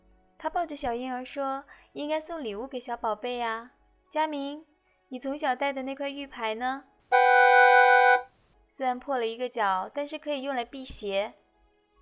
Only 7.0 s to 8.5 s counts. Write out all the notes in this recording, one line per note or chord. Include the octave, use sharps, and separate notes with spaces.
B4 F#5 G5